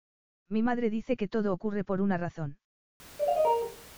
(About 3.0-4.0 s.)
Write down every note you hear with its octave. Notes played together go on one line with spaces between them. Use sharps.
D5
F5
D#5
A#4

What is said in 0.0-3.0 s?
Mi madre dice que todo ocurre por una razón.